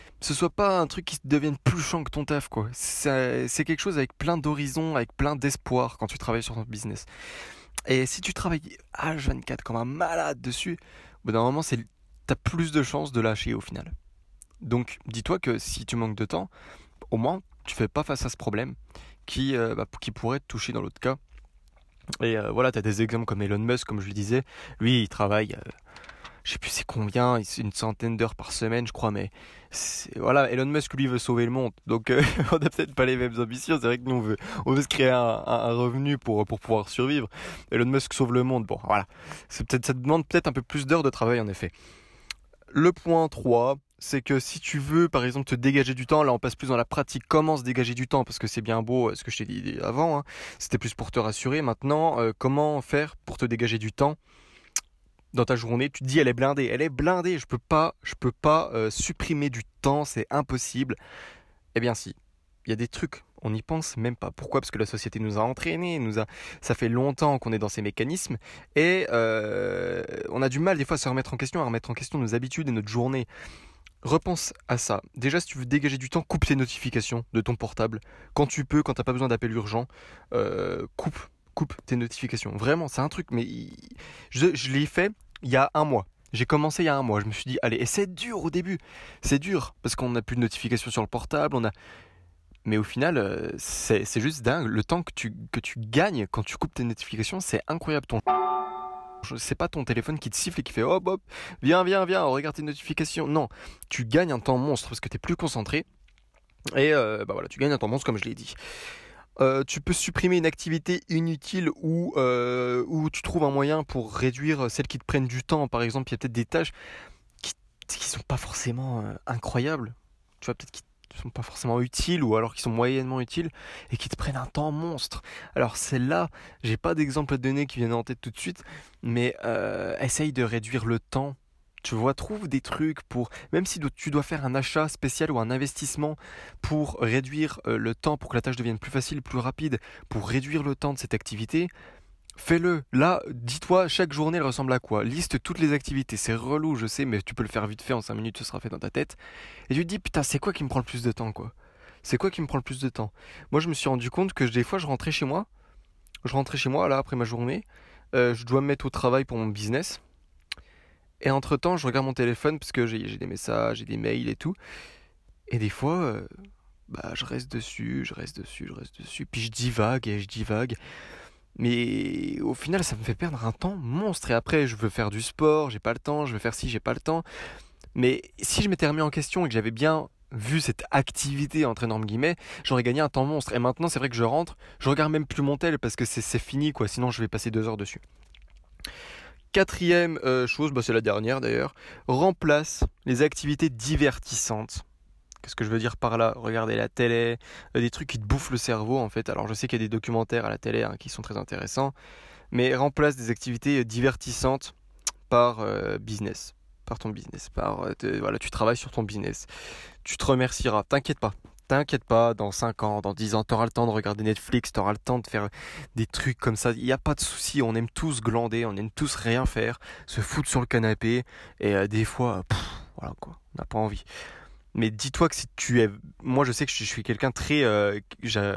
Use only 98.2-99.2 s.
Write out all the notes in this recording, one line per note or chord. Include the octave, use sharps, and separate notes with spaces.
F#4 F#5 A5 D6 E6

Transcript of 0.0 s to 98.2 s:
ce soit pas un truc qui devienne plus chiant que ton taf, quoi. C'est quelque chose avec plein d'horizons, avec plein d'espoir quand tu travailles sur ton business. Et si tu travailles H24 comme un malade dessus, au bout d'un moment, t'as plus de chances de lâcher au final. Donc dis-toi que si tu manques de temps, au moins tu fais pas face à ce problème qui, euh, bah, qui pourrait te toucher dans l'autre cas. Et euh, voilà, tu as des exemples comme Elon Musk, comme je le disais. Lui, il travaille, euh, je sais plus c'est combien, une centaine d'heures par semaine, je crois, mais voilà, Elon Musk lui veut sauver le monde. Donc on a peut-être pas les mêmes ambitions. C'est vrai que nous on veut, on veut se créer un, un, revenu pour pour pouvoir survivre. Elon Musk sauve le monde. Bon, voilà, c'est peut-être ça demande peut-être un peu plus d'heures de travail en effet. Le point 3, c'est que si tu veux, par exemple, te dégager du temps, là on passe plus dans la pratique, comment se dégager du temps, parce que c'est bien beau euh, ce que je t'ai dit avant, hein. c'était plus pour te rassurer. Maintenant, euh, comment faire pour te dégager du temps dans ta journée? Tu te dis elle est blindée, elle est blindée, je peux pas, je peux pas euh, supprimer du temps, c'est impossible. Eh bien si, il y a des trucs, on n'y pense même pas. Pourquoi? Parce que la société nous a entraînés, nous a, ça fait longtemps qu'on est dans ces mécanismes et on a du mal des fois à se remettre en question, à remettre en question nos habitudes et notre journée. Repense à ça. Déjà, si tu veux dégager du temps, coupe tes notifications de ton portable. Quand tu peux, quand t'as pas besoin d'appel urgent, euh, coupe, coupe tes notifications. Vraiment, c'est un truc, mais je, l'ai fait il y a un mois. J'ai commencé il y a un mois. Je me suis dit, allez, et c'est dur au début. C'est dur parce qu'on n'a plus de notifications sur le portable. On a, mais au final, euh, c'est juste dingue. Le temps que tu, que tu gagnes quand tu coupes tes notifications, c'est incroyable.